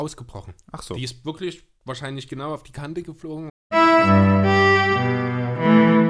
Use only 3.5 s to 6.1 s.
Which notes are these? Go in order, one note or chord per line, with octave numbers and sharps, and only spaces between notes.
E4 E5
G2
G4
B2
E3 A3